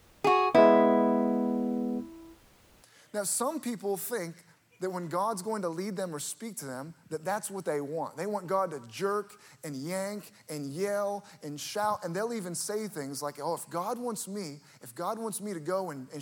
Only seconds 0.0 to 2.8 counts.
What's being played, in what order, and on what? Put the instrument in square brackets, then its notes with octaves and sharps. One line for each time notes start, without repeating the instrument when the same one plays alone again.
[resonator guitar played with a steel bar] F#4 G#4
[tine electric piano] G#3 B3 [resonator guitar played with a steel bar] E4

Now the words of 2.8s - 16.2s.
Now, some people think that when God's going to lead them or speak to them, that that's what they want. They want God to jerk and yank and yell and shout, and they'll even say things like, oh, if God wants me, if God wants me to go and, and